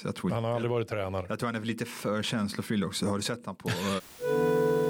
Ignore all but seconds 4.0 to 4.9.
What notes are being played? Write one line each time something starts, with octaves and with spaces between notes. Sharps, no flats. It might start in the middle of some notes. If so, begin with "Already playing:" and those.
E2 D3 B4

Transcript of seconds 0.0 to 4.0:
Jag tror, Han har aldrig varit tränare. jag tror han är lite för känslofylld också. Har du sett han på eh,